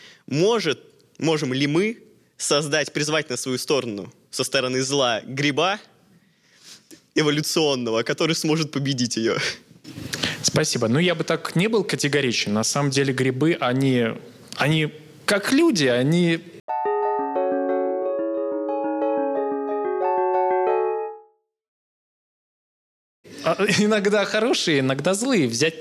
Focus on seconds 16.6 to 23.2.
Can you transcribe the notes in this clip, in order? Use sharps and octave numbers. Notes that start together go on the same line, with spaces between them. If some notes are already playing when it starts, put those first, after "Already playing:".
D#5 F#5 A5
G#4
D#5 F#5 A5
C#4
F#4 A4 C#5 F#5
C#4
F#4 A4 C#5 F#5
E4
G#4 C#5
E4
G#4 C#5
D#4
A4 C#5 G#5
D#4
A4 C#5 G#5
C#4
G#4 D#5 G#5
C#4
G#4 D#5 G#5
F#4
C#5 F#5 A5
F#4
C#5 F#5 A5
F#4
A4 D#5 G#5